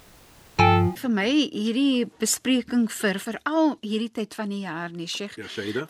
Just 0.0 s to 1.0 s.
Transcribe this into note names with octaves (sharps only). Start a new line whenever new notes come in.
G2 F3 A4 G5 G#5